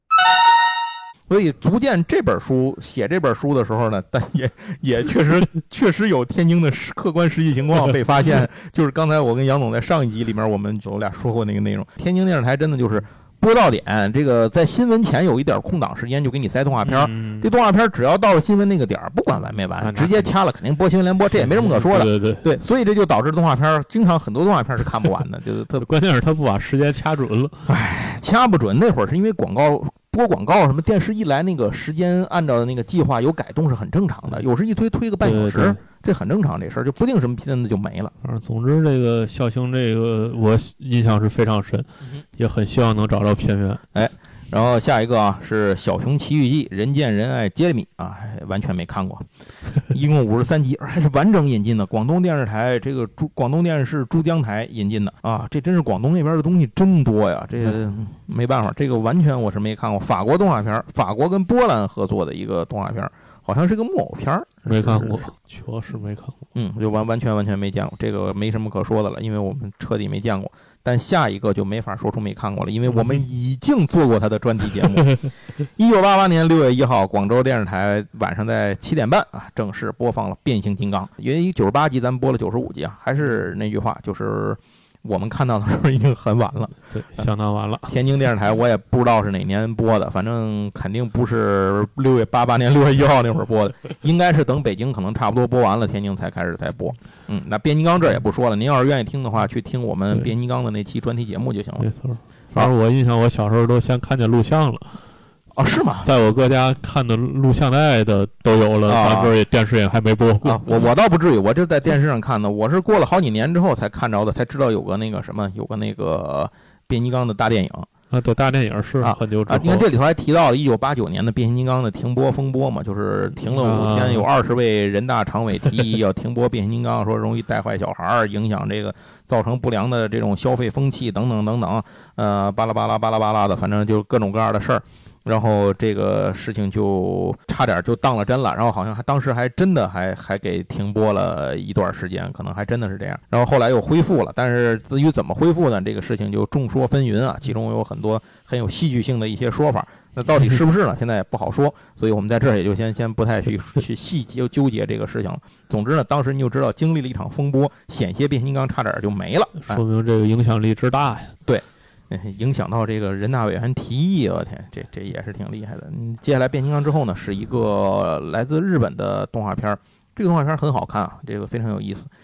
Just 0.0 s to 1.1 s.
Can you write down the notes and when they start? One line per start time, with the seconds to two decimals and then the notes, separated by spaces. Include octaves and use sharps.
0.11 E6
0.18 F#5
0.25 A#5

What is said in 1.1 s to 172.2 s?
所以，逐渐这本书写这本书的时候呢，但也也确实确实有天津的客观实际情况被发现。就是刚才我跟杨总在上一集里面，我们有俩说过那个内容。天津电视台真的就是播到点，这个在新闻前有一点空档时间，就给你塞动画片儿。这动画片儿只要到了新闻那个点儿，不管完没完，直接掐了，肯定播新闻联播，这也没什么可说的。对对对，所以这就导致动画片儿经常很多动画片儿是看不完的，就特 别关键是他不把时间掐准了。唉，掐不准，那会儿是因为广告。播广告什么电视一来，那个时间按照那个计划有改动是很正常的，有时一推推个半小时，这很正常。这事儿就不定什么片子就没了。反正总之，这个孝兴这个我印象是非常深，也很希望能找到片源。哎。然后下一个啊是《小熊奇遇记》，人见人爱杰里米啊，完全没看过，一共五十三集，还是完整引进的，广东电视台这个珠广东电视珠江台引进的。啊，这真是广东那边的东西真多呀，这没办法，这个完全我是没看过。法国动画片，法国跟波兰合作的一个动画片，好像是个木偶片，没看过，确实没看过，嗯，就完完全完全没见过，这个没什么可说的了，因为我们彻底没见过。但下一个就没法说出没看过了，因为 我们已经做过他的专题节目。一九八八年六月一号，广州电视台晚上在七点半啊，正式播放了《变形金刚》。因为九十八集，咱们播了九十五集啊，还是那句话，就是。我们看到的时候已经很晚了，对，相当晚了。天津电视台我也不知道是哪年播的，反正肯定不是六月八八年六月一号那会儿播的， 应该是等北京可能差不多播完了，天津才开始才播。嗯，那变形金刚这也不说了，您要是愿意听的话，去听我们变形金刚的那期专题节目就行了。没错，反正我印象，我小时候都先看见录像了。哦，是吗？在我哥家看的录像带的都有了，咱这儿电视也还没播啊。我我倒不至于，我就在电视上看的。我是过了好几年之后才看着的，才知道有个那个什么，有个那个变形金刚的大电影啊，对，大电影是啊，很久之后。你看这里头还提到了一九八九年的变形金刚的停播风波嘛，就是停了五天，有二十位人大常委提议要停播变形金刚， 说容易带坏小孩儿，影响这个，造成不良的这种消费风气等等等等，呃，巴拉巴拉巴拉巴拉的，反正就各种各样的事儿。然后这个事情就差点就当了真了，然后好像还当时还真的还还给停播了一段时间，可能还真的是这样。然后后来又恢复了，但是至于怎么恢复呢？这个事情就众说纷纭啊，其中有很多很有戏剧性的一些说法。那到底是不是呢？现在也不好说，所以我们在这儿也就先先不太去去细究纠结这个事情了。总之呢，当时你就知道经历了一场风波，险些变形金刚差点就没了，说明这个影响力之大呀。对。影响到这个人大委员提议，我天，这这也是挺厉害的。接下来变形金刚之后呢，是一个来自日本的动画片，这个动画片很好看啊，这个非常有意思。